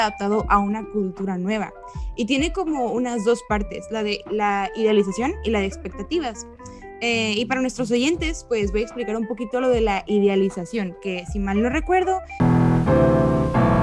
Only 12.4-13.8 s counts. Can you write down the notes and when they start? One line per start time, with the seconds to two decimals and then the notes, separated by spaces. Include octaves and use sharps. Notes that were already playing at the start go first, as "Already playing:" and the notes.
Already playing: E1 E2 B2
12.86 D2 C3 E3 C5
13.54 B1 A2 E3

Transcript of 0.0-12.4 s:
adaptado a una cultura nueva. Y tiene como unas dos partes, la de la idealización y la de expectativas. Eh, y para nuestros oyentes, pues voy a explicar un poquito lo de la idealización, que si mal no recuerdo,